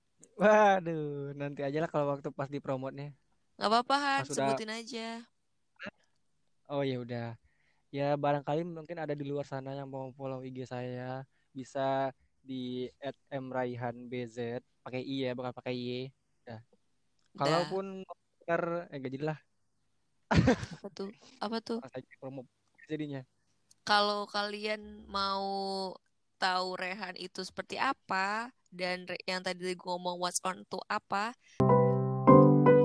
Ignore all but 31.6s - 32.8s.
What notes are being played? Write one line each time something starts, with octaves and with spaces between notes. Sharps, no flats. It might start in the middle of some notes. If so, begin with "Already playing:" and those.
Already playing: C3 G3 C4
B4 B5
D3 G3 B3 C5 C6
B4 B5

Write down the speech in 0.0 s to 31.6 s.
Waduh, nanti aja lah kalau waktu pas di promotnya. nggak apa-apa Han Pas udah- sebutin aja Oh ya udah. Ya barangkali mungkin ada di luar sana yang mau follow IG saya bisa di @mraihanbz pakai i ya bukan pakai y. Udah. Kalaupun share, eh gak jadilah apa tuh apa tuh promo jadinya. kalau kalian mau tahu Rehan itu seperti apa dan re- yang tadi gue ngomong what's on to apa